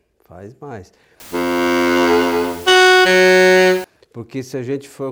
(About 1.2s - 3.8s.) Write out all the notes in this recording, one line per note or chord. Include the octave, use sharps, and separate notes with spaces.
F2
F#4
F#3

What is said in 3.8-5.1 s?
Porque se a gente for